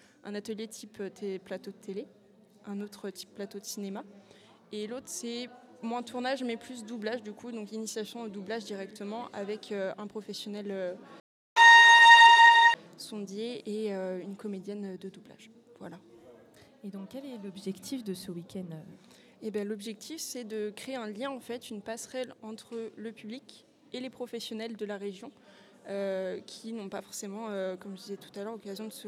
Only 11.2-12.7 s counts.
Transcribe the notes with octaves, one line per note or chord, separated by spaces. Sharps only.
A#5